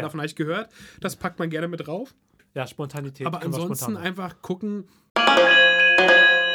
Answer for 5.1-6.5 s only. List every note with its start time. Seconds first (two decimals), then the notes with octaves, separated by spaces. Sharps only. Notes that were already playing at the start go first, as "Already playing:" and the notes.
5.16 A#3 G#6 D#7 F#7
5.27 C#4
5.37 F3
5.47 G#6 D#7 F#7
5.79 G#6 D#7 F#7
5.98 F#3
6.08 F3 G#6 D#7 F#7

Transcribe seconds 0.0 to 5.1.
davon habe ich gehört, das packt man gerne mit drauf. Ja, Spontanität. Aber ansonsten einfach gucken,